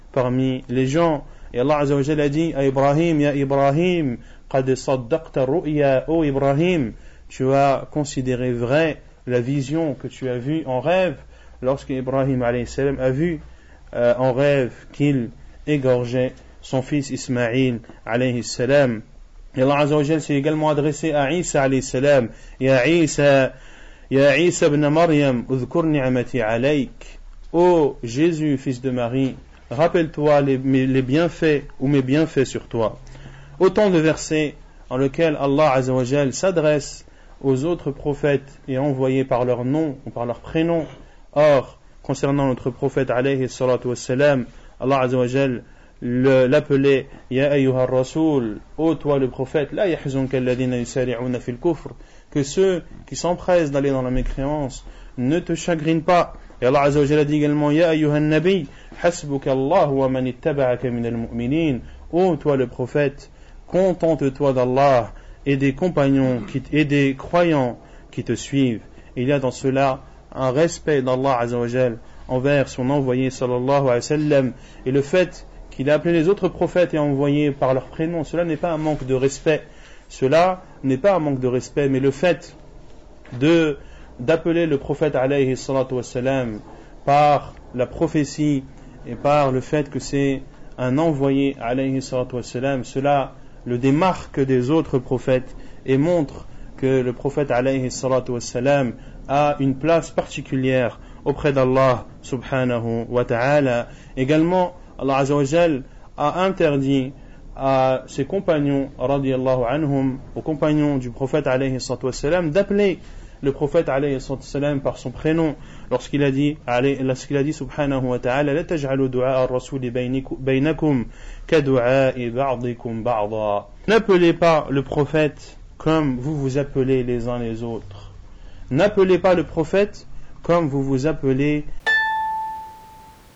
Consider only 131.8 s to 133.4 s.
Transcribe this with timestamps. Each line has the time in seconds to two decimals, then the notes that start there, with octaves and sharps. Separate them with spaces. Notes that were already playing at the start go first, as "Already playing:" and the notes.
131.87 A5